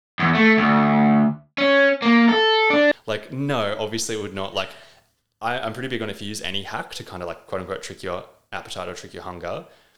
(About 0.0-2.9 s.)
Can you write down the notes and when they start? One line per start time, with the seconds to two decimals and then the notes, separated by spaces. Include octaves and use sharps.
0.19 E2
0.35 A3
0.57 D2
1.58 C#4
2.02 A#3
2.29 A4
2.70 D4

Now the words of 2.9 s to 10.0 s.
like, no, obviously it would not. Like, I, I'm pretty big on if you use any hack to kind of like quote unquote trick your appetite or trick your hunger,